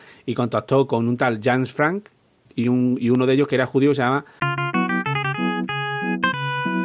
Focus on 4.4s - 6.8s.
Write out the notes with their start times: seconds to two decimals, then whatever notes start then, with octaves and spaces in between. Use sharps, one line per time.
4.42 C#3 F4
4.58 F4
4.73 F#3 B3 E4 F#4
4.89 G4
5.06 C#3 A4
5.15 G#4
5.24 G4
5.34 F#3 B3 E4 G#4
5.69 C#3 G#4
6.02 F#3 B3 E4
6.24 C5
6.33 C#3 B4
6.65 F#3 B3 E4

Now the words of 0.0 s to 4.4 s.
Y contactó con un tal Jans Frank y, un, y uno de ellos que era judío se llama